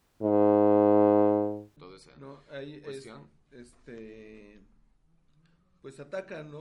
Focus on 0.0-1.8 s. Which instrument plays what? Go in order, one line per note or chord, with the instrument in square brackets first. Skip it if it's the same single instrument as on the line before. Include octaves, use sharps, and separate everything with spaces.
[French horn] G#2